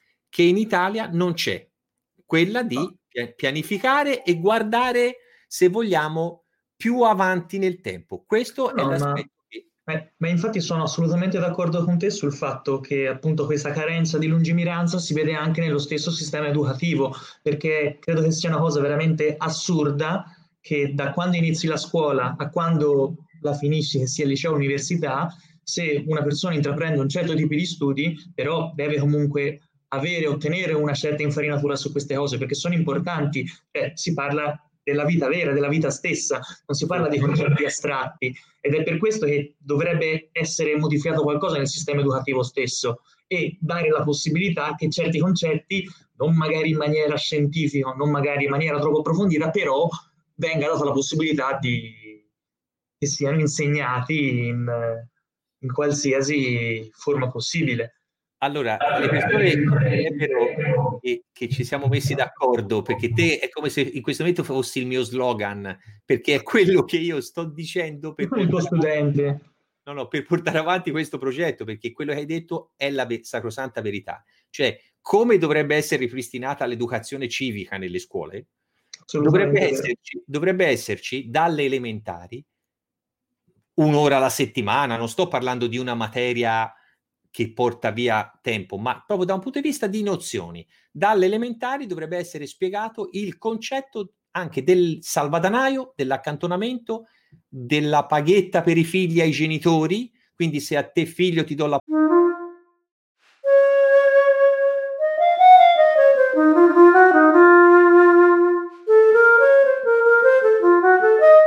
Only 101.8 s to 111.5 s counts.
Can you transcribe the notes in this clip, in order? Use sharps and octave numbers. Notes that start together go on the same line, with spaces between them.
D#4
F4
C#5
D#5
F5
F#5
F5
D#5
C#5
C5
D#4
F4
D#4
F4
F#4
D#4
F4
A4
A#4
C#5
C5
A#4
A#4
C5
A4
F4
F#4
A4
D#5